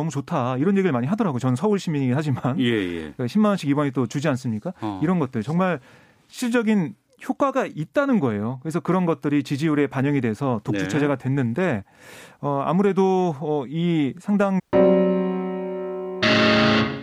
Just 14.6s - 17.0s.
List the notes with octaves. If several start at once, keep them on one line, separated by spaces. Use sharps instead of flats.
F#3 G3 C4
A2 C#3 D#5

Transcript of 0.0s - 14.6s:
너무 좋다. 이런 얘기를 많이 하더라고요. 저는 서울 시민이긴 하지만. 예, 예. 10만 그러니까 원씩 이번에 또 주지 않습니까? 어. 이런 것들 정말 실적인 효과가 있다는 거예요. 그래서 그런 것들이 지지율에 반영이 돼서 독주 네. 체제가 됐는데 어 아무래도 어이 상당